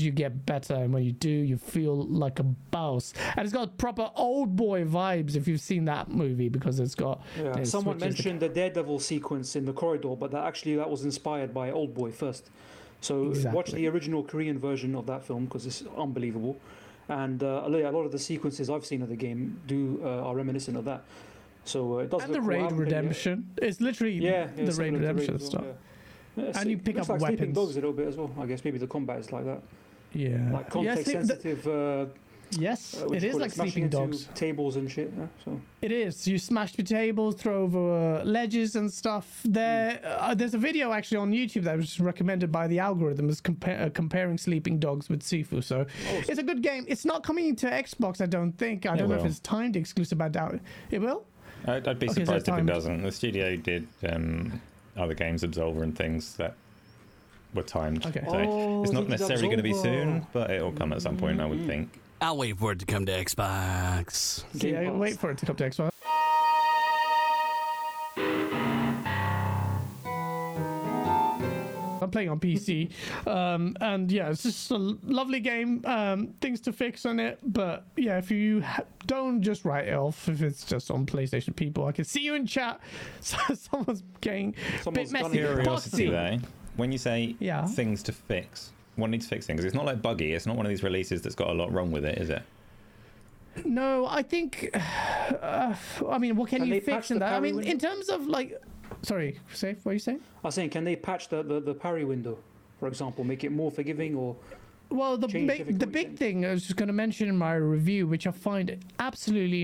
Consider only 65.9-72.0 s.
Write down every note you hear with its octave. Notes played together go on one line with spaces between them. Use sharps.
D#5 A#5
D#4 F#4 G4 A4 B4
C#3 A3 A#3 D4 G#4
G2 C3 A5
E3 B4 F#5
D#3 D#4 G4
A3 B3 G#4
D#4 F4 G4 A5
B2 E3 G3 C4 C5
F#3 A4